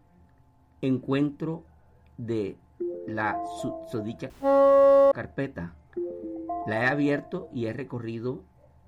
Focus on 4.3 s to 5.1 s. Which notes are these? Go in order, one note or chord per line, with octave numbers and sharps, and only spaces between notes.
C#4